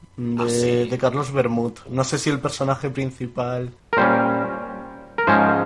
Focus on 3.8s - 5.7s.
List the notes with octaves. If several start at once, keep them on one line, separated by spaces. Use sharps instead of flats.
A#4
A#2 G3 C#4 C5
A#4
G#2 F3 G#3 C#4 C5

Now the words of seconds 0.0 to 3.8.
De, Ah, sí. de Carlos Bermud. No sé si el personaje principal...